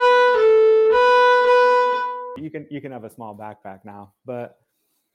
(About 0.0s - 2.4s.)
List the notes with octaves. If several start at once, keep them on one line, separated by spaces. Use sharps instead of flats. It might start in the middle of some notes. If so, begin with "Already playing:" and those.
Already playing: B4
A4
B4
B4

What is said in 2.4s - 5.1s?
you can you can have a small backpack now. But